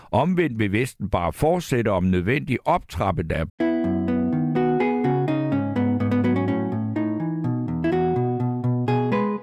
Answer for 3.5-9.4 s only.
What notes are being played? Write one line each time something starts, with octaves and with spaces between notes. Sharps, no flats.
B3 E4
F#2
B3
D#3
B3 F#4
B3 G#4
C#3 F#4
C#3 D#4
G#2 C#4
G#2 B3
G#2 B3
B3
F#3 B3
C#4
A2 C#4
A2
A2 D#4
E3
B2
E2
E4
E2 F#4
B2
B2
B2
B2 G#4
G#3 B4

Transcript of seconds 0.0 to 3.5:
Omvendt vil Vesten bare fortsætte om nødvendigt optrappe